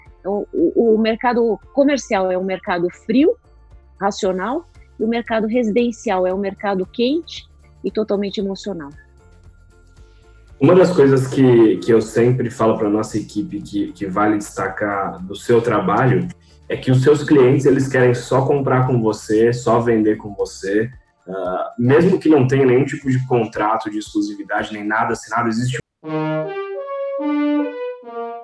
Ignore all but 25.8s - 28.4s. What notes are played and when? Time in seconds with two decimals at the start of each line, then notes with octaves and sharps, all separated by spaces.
26.04 D#3
26.44 G4
26.76 C#5
27.20 D4
27.59 B4
28.04 A#3